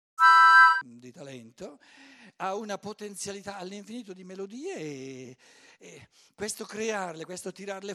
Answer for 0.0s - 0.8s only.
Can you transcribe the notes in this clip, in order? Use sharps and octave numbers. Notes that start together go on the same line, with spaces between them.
B5 E6 G6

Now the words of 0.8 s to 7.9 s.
di talento, ha una potenzialità all'infinito di melodie e, e questo crearle, questo tirarle